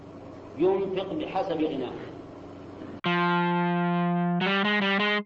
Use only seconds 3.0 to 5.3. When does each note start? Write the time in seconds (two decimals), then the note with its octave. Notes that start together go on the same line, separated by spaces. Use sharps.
3.06 F3
4.41 F#3
4.46 G3
4.65 G#3
4.82 G3
4.99 G#3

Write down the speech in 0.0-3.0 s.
ينفق بحسب غناه.